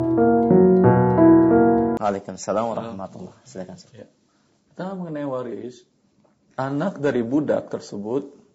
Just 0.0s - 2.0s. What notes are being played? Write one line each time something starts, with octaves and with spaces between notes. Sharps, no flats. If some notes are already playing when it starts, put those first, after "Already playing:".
Already playing: B2 E4
A#3
F#3
B2
E4
A#3